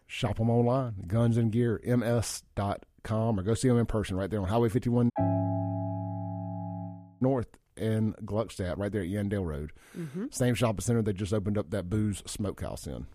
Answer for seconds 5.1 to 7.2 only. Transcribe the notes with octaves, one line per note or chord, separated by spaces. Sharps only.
G#2 F3 C#4 E5 G5 G#5